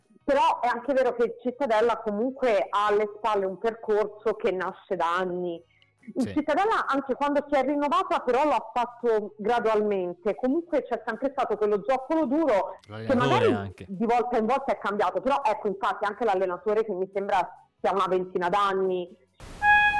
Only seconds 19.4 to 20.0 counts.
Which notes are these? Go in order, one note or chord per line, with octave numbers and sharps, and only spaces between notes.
G#5